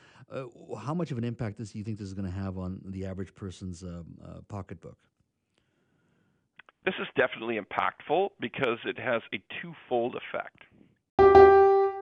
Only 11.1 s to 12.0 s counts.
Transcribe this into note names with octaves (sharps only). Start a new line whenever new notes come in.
G4
G4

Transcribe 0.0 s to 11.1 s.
Uh, how much of an impact do you think this is going to have on the average person's um, uh, pocketbook? This is definitely impactful because it has a twofold effect.